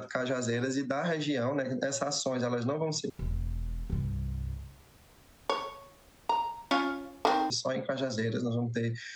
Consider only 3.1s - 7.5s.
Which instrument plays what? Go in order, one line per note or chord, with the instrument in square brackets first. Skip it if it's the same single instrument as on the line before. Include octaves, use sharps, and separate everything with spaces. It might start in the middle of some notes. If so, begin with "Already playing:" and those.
[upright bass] E1
C2 G2
[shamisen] C#5
A#5
C#4 F4 C#5
D#3 C4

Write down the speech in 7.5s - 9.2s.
só em Cajazeiras, nós vamos ter